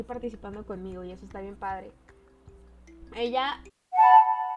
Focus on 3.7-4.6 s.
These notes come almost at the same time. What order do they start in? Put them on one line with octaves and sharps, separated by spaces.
F#5 A5 B5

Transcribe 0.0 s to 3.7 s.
participando conmigo y eso está bien padre. Ella